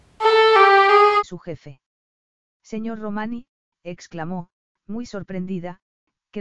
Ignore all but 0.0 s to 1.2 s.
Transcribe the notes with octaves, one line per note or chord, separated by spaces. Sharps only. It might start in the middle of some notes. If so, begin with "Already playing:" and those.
A4
G4
G#4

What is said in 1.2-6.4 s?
su jefe. Señor Romani, exclamó, muy sorprendida, que